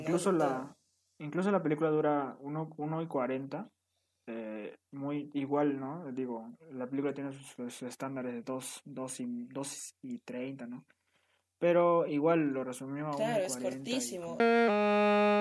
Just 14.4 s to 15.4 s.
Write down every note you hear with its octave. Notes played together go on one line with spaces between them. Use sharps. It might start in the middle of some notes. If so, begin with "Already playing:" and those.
Already playing: A#3
G#3